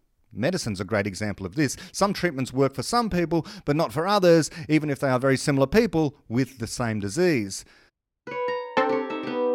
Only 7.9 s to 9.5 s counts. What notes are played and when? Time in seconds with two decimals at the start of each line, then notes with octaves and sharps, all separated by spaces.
8.27 B4 C#5
8.48 A#5
8.77 C4 D4 A4
8.89 G4 C#5
9.10 D#4 E5
9.23 B3 G4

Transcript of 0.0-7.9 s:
Medicine's a great example of this. Some treatments work for some people, but not for others, even if they are very similar people with the same disease.